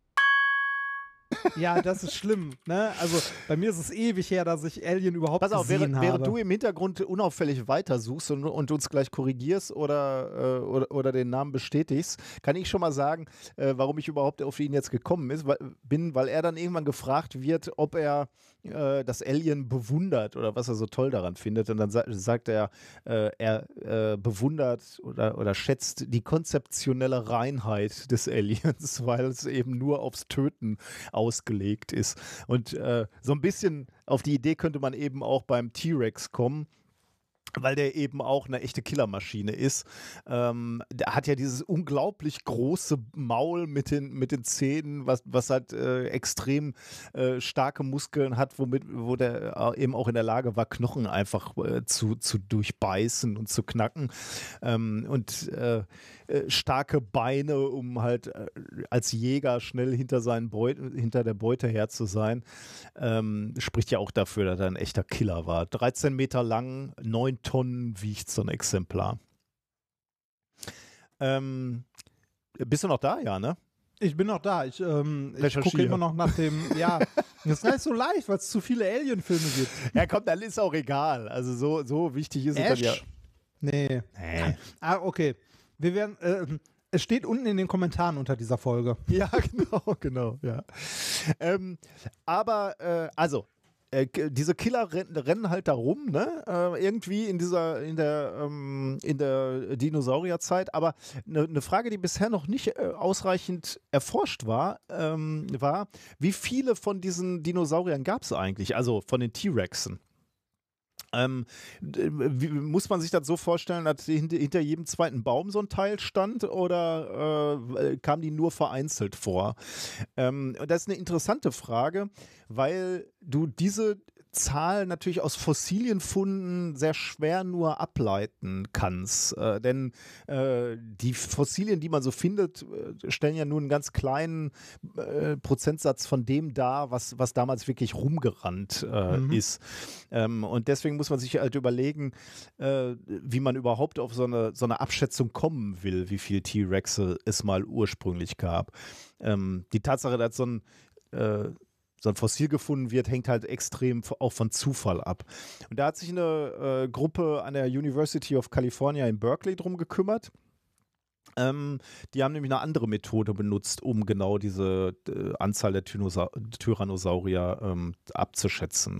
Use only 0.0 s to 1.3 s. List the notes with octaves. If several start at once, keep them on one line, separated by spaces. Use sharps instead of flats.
C#6 G#6